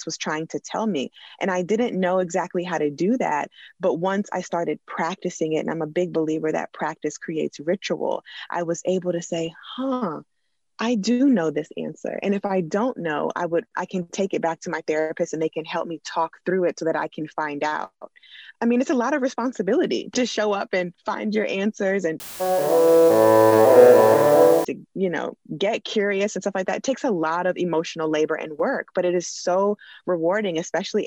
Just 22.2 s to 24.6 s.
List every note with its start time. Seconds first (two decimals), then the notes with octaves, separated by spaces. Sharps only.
22.40 F#3
22.58 D3
22.68 E3
23.10 A2
23.52 A2
23.66 C3
23.72 B2
23.93 A2
24.14 D3
24.35 E3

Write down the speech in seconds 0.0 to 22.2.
was trying to tell me. And I didn't know exactly how to do that. But once I started practicing it, and I'm a big believer that practice creates ritual, I was able to say, huh, I do know this answer. And if I don't know, I would I can take it back to my therapist and they can help me talk through it so that I can find out. I mean, it's a lot of responsibility to show up and find your answers and